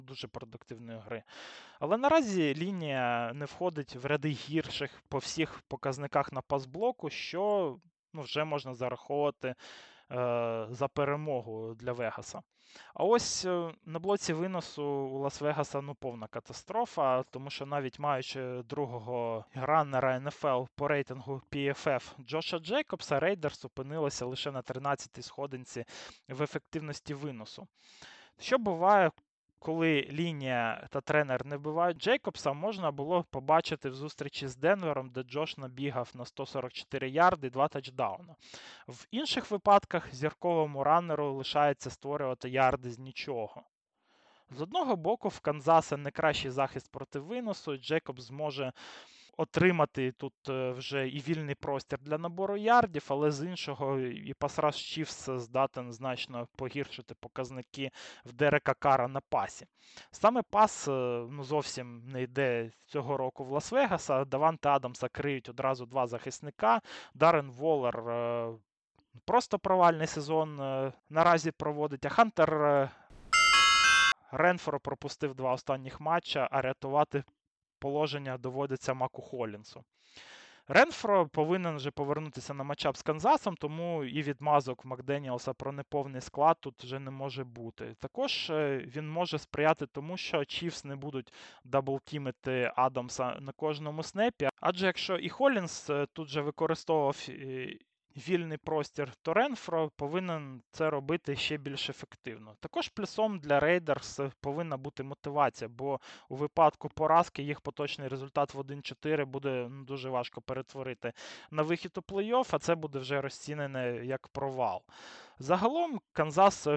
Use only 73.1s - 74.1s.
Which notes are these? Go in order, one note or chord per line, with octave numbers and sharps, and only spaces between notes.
E6 F6 C7 F7
C#6 E6 G#6 F#7
G6 E7